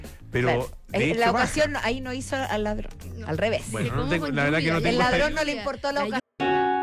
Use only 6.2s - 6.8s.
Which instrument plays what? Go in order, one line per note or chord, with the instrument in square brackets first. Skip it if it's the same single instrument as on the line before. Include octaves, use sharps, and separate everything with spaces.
[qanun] C#4 [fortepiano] F#4